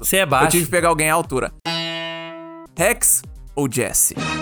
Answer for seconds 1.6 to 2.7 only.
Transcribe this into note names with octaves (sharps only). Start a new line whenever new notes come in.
E3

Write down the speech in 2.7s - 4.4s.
Rex ou Jesse?